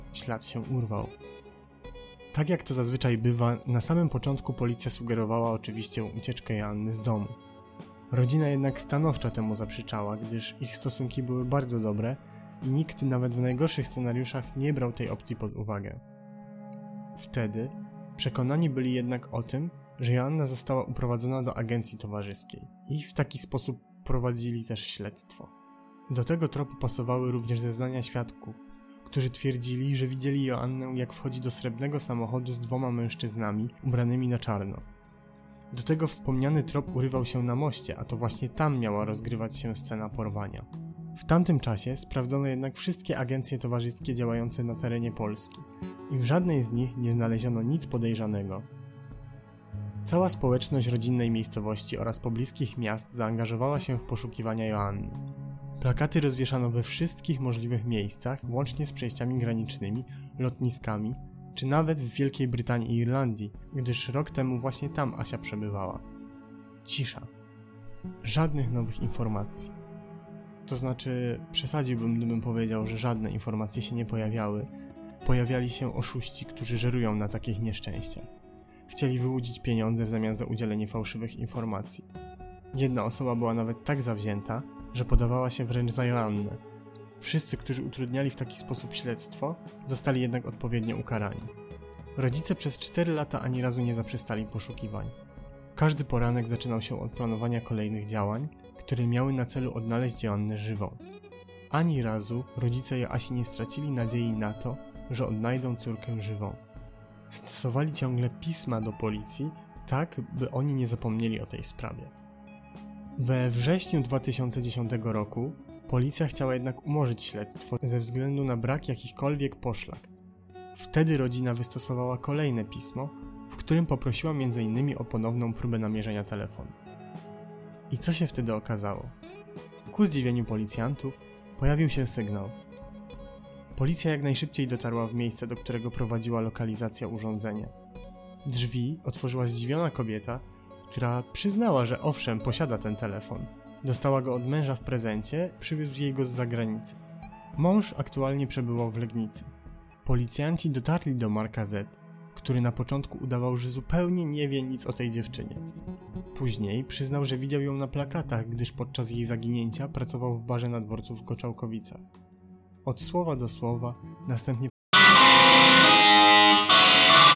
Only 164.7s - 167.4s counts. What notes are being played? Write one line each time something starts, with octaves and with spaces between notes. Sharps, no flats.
F#3 G3
E3 C4
D#4 G#4
E4 F#4
D3 E3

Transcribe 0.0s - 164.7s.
ślad się urwał. Tak jak to zazwyczaj bywa, na samym początku policja sugerowała oczywiście ucieczkę Joanny z domu. Rodzina jednak stanowczo temu zaprzeczała, gdyż ich stosunki były bardzo dobre i nikt nawet w najgorszych scenariuszach nie brał tej opcji pod uwagę. Wtedy Przekonani byli jednak o tym, że Joanna została uprowadzona do agencji towarzyskiej i w taki sposób prowadzili też śledztwo. Do tego tropu pasowały również zeznania świadków, którzy twierdzili, że widzieli Joannę jak wchodzi do srebrnego samochodu z dwoma mężczyznami ubranymi na czarno. Do tego wspomniany trop urywał się na moście, a to właśnie tam miała rozgrywać się scena porwania. W tamtym czasie sprawdzono jednak wszystkie agencje towarzyskie działające na terenie Polski i w żadnej z nich nie znaleziono nic podejrzanego. Cała społeczność rodzinnej miejscowości oraz pobliskich miast zaangażowała się w poszukiwania Joanny. Plakaty rozwieszano we wszystkich możliwych miejscach, łącznie z przejściami granicznymi, lotniskami, czy nawet w Wielkiej Brytanii i Irlandii, gdyż rok temu właśnie tam Asia przebywała. Cisza. Żadnych nowych informacji. To znaczy, przesadziłbym, gdybym powiedział, że żadne informacje się nie pojawiały. Pojawiali się oszuści, którzy żerują na takich nieszczęściach. Chcieli wyłudzić pieniądze w zamian za udzielenie fałszywych informacji. Jedna osoba była nawet tak zawzięta, że podawała się wręcz za Joannę. Wszyscy, którzy utrudniali w taki sposób śledztwo, zostali jednak odpowiednio ukarani. Rodzice przez 4 lata ani razu nie zaprzestali poszukiwań. Każdy poranek zaczynał się od planowania kolejnych działań, które miały na celu odnaleźć Joannę żywą. Ani razu rodzice Joasi nie stracili nadziei na to, że odnajdą córkę żywą. Stosowali ciągle pisma do policji, tak by oni nie zapomnieli o tej sprawie. We wrześniu 2010 roku policja chciała jednak umorzyć śledztwo ze względu na brak jakichkolwiek poszlak. Wtedy rodzina wystosowała kolejne pismo, w którym poprosiła m.in. o ponowną próbę namierzenia telefonu. I co się wtedy okazało? Ku zdziwieniu policjantów pojawił się sygnał. Policja jak najszybciej dotarła w miejsce, do którego prowadziła lokalizacja urządzenia. Drzwi otworzyła zdziwiona kobieta, która przyznała, że owszem, posiada ten telefon. Dostała go od męża w prezencie, przywiózł jej go z zagranicy. Mąż aktualnie przebywał w Legnicy. Policjanci dotarli do Marka Z, który na początku udawał, że zupełnie nie wie nic o tej dziewczynie. Później przyznał, że widział ją na plakatach, gdyż podczas jej zaginięcia pracował w barze na dworcu w Goczałkowicach. Od słowa do słowa, następnie